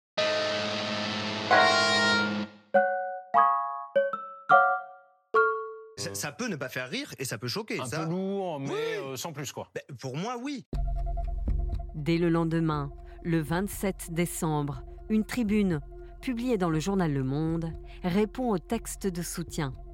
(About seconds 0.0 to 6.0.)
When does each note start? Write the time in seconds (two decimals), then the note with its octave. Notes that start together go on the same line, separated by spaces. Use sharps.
0.18 G#2 A3 D#5
1.51 G#3 A#4 C#5 E5 F#5 G5 C6
2.74 C#5 F#5 F#6
3.34 F5 G#5 B5 C#6 D#6 G#6
3.96 C#5
4.13 E6
4.49 C#5 F5 F#5 D6 E6 F6
5.34 A4 C#6 F6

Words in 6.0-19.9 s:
ça, ça, peut ne pas faire rire et ça peut choquer. Un ça. peu lourd, mais oui. sans plus, quoi. Ben, pour moi, oui. Dès le lendemain, le 27 décembre, une tribune publié dans le journal Le Monde, répond au texte de soutien